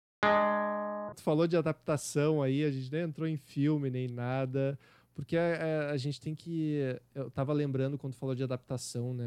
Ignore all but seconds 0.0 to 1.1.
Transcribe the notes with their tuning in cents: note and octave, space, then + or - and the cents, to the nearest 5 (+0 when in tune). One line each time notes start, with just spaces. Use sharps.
G#3 +0 D4 +20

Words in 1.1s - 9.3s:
Tu falou de adaptação aí, a gente nem entrou em filme nem nada. Porque a, a, a gente tem que. Eu estava lembrando quando tu falou de adaptação, né?